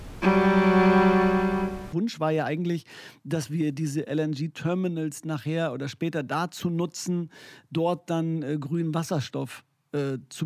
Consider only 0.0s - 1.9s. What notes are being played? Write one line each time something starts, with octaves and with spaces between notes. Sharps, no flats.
F#3 G3